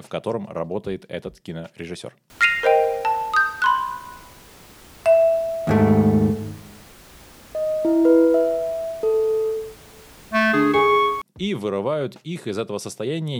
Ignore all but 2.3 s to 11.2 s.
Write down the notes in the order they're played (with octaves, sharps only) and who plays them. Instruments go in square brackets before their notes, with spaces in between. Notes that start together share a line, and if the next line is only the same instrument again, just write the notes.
[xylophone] F6 A#6 C7 D#7 F7
A#4 C5 D#5 G5
A5
D#6 G6
B5 C6 F#6
[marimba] E5
[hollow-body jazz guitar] D#2 G#2 A3
[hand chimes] D#5
E4
B4
E5
A4
[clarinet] A3
[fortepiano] D3 [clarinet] G#4
[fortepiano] G#4 [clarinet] C#6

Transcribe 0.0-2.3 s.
в котором работает этот кинорежиссер